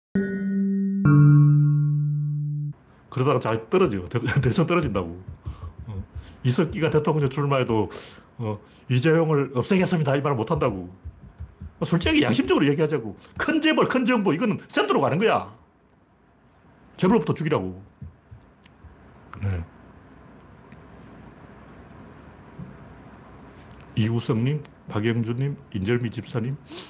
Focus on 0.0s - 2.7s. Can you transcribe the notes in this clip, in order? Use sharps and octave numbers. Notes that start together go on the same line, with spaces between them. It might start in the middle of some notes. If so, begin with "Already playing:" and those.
G3
D3